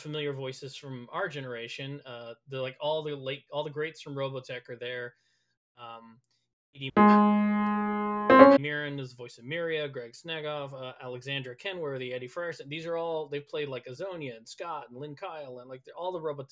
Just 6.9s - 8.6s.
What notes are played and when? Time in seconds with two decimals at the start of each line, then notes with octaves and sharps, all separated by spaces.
6.97 G#3
8.30 C4
8.39 C#4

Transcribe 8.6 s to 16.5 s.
Mirman is the voice of Miriya, Greg Snegoff, uh, Alexandra Kenworthy, Eddie Frierson. These are all they played like Azonia and Scott and Lynn Kyle and like they're all the Robot